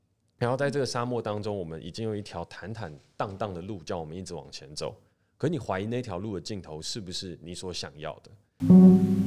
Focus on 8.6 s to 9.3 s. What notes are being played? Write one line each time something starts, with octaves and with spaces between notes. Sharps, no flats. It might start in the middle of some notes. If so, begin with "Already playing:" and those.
Already playing: G#2 E3 C4
F#3 G3